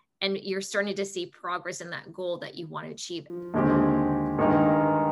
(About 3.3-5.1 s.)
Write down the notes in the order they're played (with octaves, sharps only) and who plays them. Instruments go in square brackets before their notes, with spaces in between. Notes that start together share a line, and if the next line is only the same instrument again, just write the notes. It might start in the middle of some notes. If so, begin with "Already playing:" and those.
Already playing: [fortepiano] F3
D#2 D3 G#3 C4 G4
G2 D#3 G#3 D#4 A#4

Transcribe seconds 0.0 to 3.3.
and you're starting to see progress in that goal that you want to achieve.